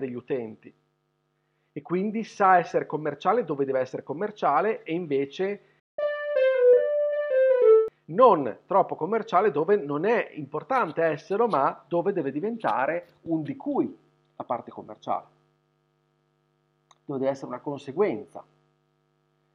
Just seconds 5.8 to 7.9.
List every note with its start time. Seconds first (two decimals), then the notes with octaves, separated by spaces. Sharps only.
5.98 D5
6.36 C5
6.55 B4
6.73 D5
7.12 D5
7.30 C5
7.50 B4
7.62 A4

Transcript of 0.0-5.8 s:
degli utenti e quindi sa essere commerciale dove deve essere commerciale e invece